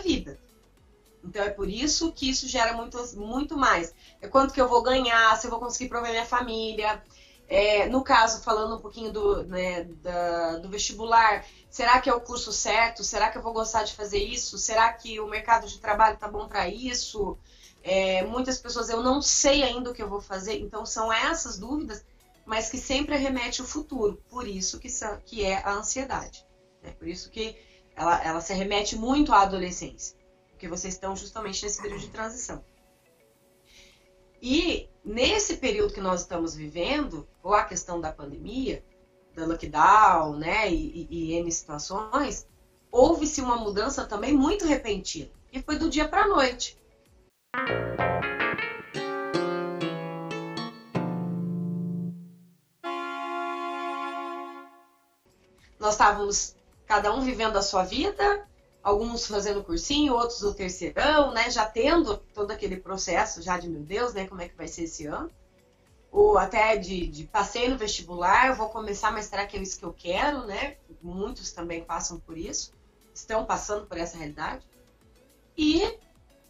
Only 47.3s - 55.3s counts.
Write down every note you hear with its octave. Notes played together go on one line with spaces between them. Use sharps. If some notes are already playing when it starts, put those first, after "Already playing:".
B3 C4
A#1 C#4 A#4
B1 F2 C4 G4
C#4 F4 G#4
A#3 D4 E4 G#4 A4 C5
A4 A#4
C#4 G4 A#5
F3 F4
E3 C#5
A4
A#3 C#6
B2 D3 F3 D#4
C#4 F4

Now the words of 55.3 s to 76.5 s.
Nós estávamos cada um vivendo a sua vida, alguns fazendo cursinho, outros no terceirão, né? Já tendo todo aquele processo já de meu Deus, né? Como é que vai ser esse ano? Ou até de, de passei no vestibular, vou começar, mas será que é isso que eu quero, né? Muitos também passam por isso, estão passando por essa realidade. E